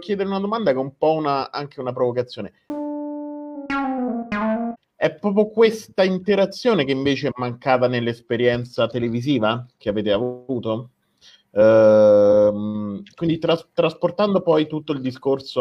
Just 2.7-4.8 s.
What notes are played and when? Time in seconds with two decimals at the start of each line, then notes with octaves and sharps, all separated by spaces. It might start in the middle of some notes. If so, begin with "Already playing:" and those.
Already playing: D4
3.55 C#4
3.70 C#4
3.84 C4
3.98 B3
4.08 A3
4.12 A#3
4.32 G#3
4.41 A3
4.56 A#3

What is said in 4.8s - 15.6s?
È proprio questa interazione che invece è mancata nell'esperienza televisiva che avete avuto? Ehm, quindi tras- trasportando poi tutto il discorso